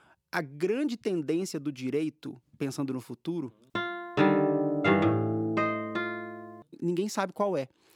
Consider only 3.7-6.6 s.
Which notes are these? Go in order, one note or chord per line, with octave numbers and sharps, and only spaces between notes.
F4
D3 D#3 G3
G2 D#3 E3 F5
A2
C5 D#5
F4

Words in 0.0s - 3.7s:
a grande tendência do direito, pensando no futuro,